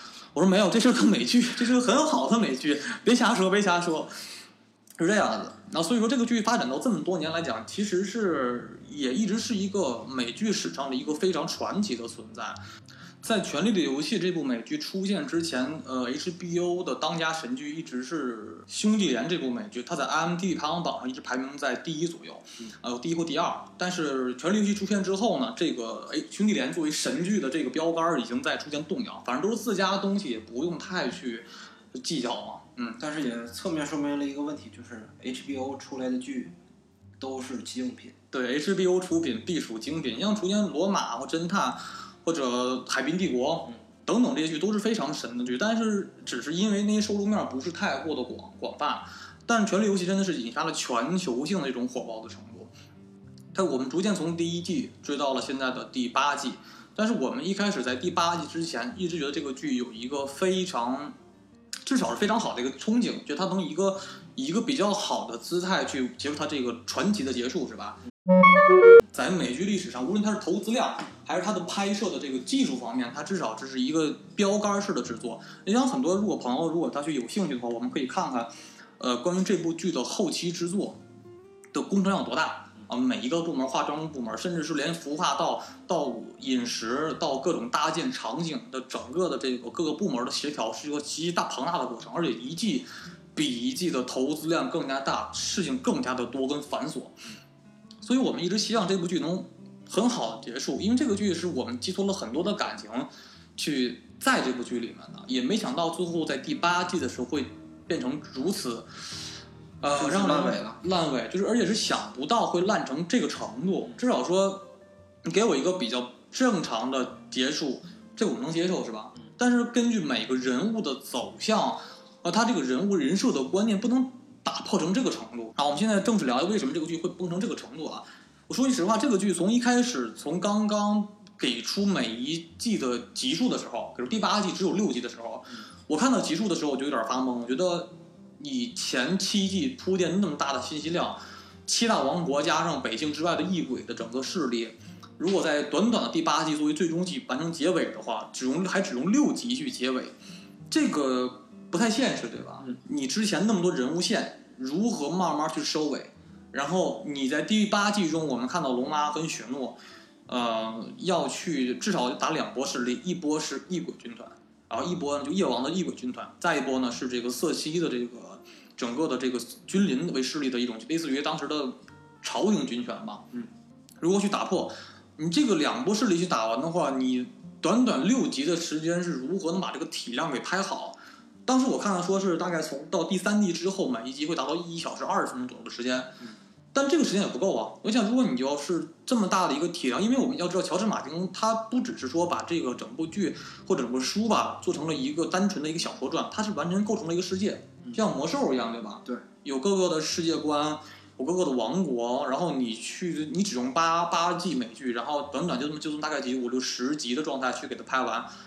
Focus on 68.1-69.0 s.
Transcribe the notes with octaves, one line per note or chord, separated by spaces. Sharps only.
F#3
C#6
D5
F#4
A#4